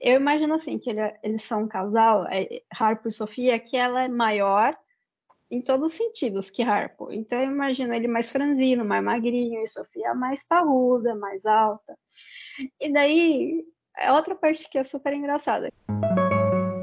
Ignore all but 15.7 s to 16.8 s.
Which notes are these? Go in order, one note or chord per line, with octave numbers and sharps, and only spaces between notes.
G#2
E5
F#3
C#5
G#2 C#5
F#3